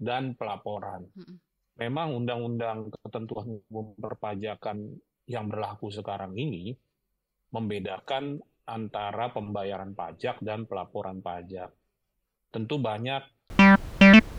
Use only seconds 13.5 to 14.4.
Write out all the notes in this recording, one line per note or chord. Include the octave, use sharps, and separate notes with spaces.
G3
G3
A3